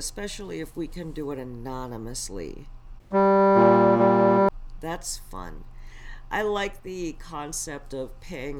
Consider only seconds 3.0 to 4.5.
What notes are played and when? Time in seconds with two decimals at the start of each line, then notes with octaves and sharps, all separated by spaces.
3.13 G3
3.56 A#2
3.99 G3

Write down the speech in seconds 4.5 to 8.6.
That's fun. I like the concept of paying